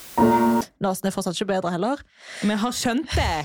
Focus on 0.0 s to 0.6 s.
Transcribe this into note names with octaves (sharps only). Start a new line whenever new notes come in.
A#2 A3 A#5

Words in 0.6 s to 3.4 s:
Nåsen er fortsatt ikke bedre heller. Vi har skjønt det.